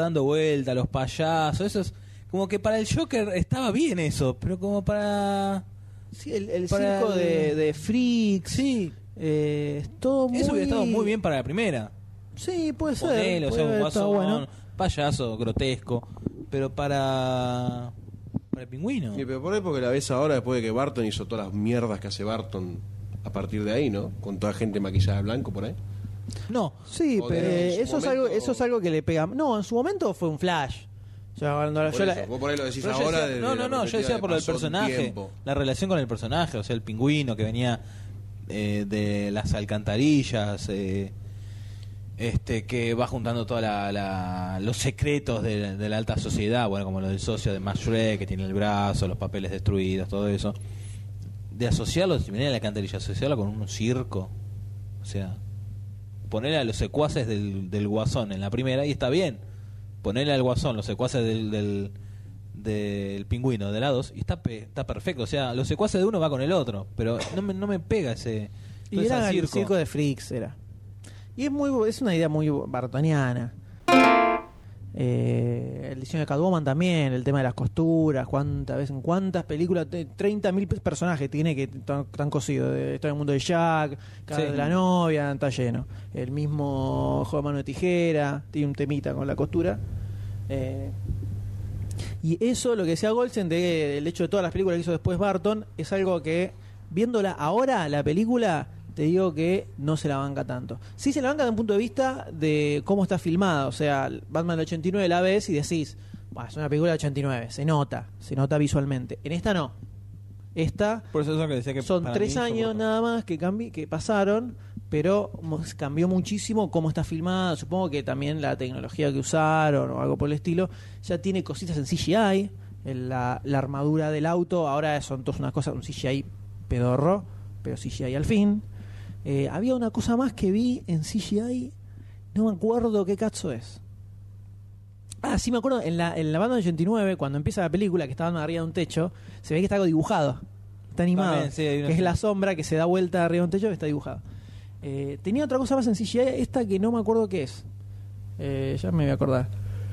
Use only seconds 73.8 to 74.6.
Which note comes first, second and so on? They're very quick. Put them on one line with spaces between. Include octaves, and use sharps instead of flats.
F4 C4 A4 E4 A#3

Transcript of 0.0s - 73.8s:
dando vuelta, los payasos, eso es como que para el Joker estaba bien eso, pero como para... sí, el, el para circo el- de, de freaks. Sí, eh, es todo muy... eso hubiera estado muy bien para la primera. Sí, puede ser. Ponele, o puede sea, un haber estado guasón, bueno. payaso, grotesco, pero para... para el pingüino. Sí, pero por ahí porque la ves ahora después de que Barton hizo todas las mierdas que hace Barton a partir de ahí, ¿no? Con toda gente maquillada de blanco por ahí. No, Sí, pero eso, es algo, eso es algo que le pega. No, en su momento fue un flash. O sea, cuando la- Por yo eso, la- vos por ahí lo decís ahora. decía- de- no, no, la no, yo decía de por el personaje, tiempo. la relación con el personaje, o sea, el pingüino que venía eh, de las alcantarillas, eh, este que va juntando todos los secretos de, de la alta sociedad, bueno, como lo del socio de Max Shrek, que tiene el brazo, los papeles destruidos, todo eso. De asociarlo, si venía de la alcantarilla, asociarlo con un circo, o sea, ponerle a los secuaces del, del guasón en la primera y está bien. Ponerle al guasón los secuaces del, del, del pingüino de lados y está, pe- está perfecto. O sea, los secuaces de uno va con el otro, pero no me, no me pega ese. Y todo era el circo. circo de freaks, era. Y es muy es una idea muy bartoniana.